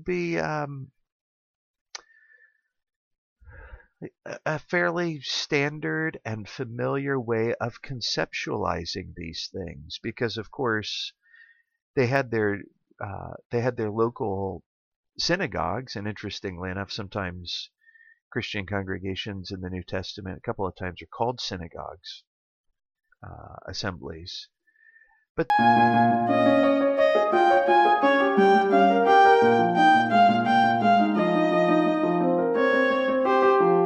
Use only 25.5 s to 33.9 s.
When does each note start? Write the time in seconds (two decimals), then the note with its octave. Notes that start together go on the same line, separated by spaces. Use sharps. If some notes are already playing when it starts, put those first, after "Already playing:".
Already playing: G#5
25.59 A#2
25.76 A#2
25.94 A#2
26.11 A#2
26.28 C#4 D#5
26.46 C#4
26.63 C#5
26.81 C#5
26.98 C#5 D#5
27.15 G#4
27.32 F4 G5
27.50 C#5
27.67 F4 G#5
27.85 G#4
28.02 C#4 C#5
28.20 G4
28.37 G3 G5
28.55 G3
28.72 C#4 F5
28.90 A#4
29.06 G4 G5
29.25 A#4
29.42 A#2
29.59 F3
29.76 D#4 G5
29.94 A#2
30.11 G#3 F5
30.28 A#2
30.46 A#2 G5
30.63 A#2
30.81 G#3 F5
30.99 D#4
31.16 F3 D#5
31.33 D#4
31.51 F3
31.68 D#4
31.86 D#4
32.03 F3
32.20 C4
32.38 A#4
32.55 C4 C#5
32.73 C4
32.90 C4
33.08 C4
33.25 G4 C5
33.42 G4
33.60 F3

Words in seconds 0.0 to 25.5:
be um, a fairly standard and familiar way of conceptualizing these things, because of course they had their uh, they had their local synagogues, and interestingly enough, sometimes Christian congregations in the New Testament a couple of times are called synagogues, uh, assemblies. But